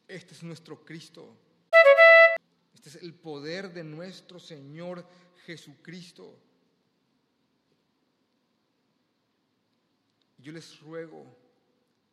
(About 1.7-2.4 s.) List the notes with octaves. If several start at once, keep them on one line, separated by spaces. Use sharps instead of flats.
E5
C#5
E5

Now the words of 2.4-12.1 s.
Este es el poder de nuestro Señor Jesucristo. Yo les ruego